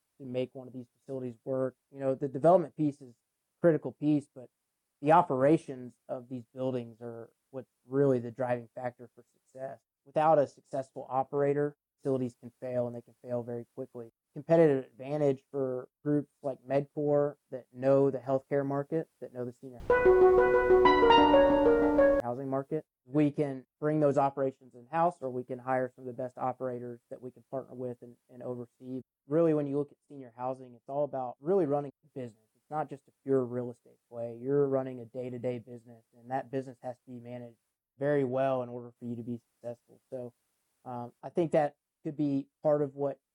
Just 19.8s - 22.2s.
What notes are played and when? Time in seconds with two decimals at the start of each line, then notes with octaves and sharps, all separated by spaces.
19.90 B4
20.05 F#4
20.21 F#4
20.38 B4
20.54 B4
20.70 F#4
20.85 D4 B5
21.02 A#4
21.10 A#5
21.18 D4
21.34 C#5
21.50 D4
21.66 A#4
21.82 D4
21.98 C#5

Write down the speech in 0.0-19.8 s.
to make one of these facilities work. You know, the development piece is critical piece, but the operations of these buildings are what's really the driving factor for. Without a successful operator, facilities can fail and they can fail very quickly. Competitive advantage for groups like MedCore that know the healthcare market, that know the senior